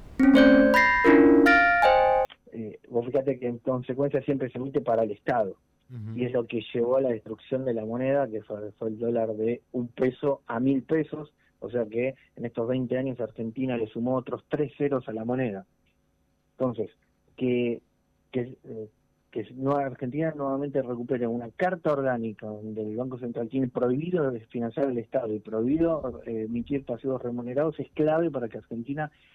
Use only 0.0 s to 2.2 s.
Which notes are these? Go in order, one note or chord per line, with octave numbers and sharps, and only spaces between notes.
C4 C#4
A3 C5 D5 G6
B5 G6 A6 A#6 C7
C#4 D4 E4 F4 A#4
F5 F6 A6 A#6 D7
C5 D#5 G5 G#5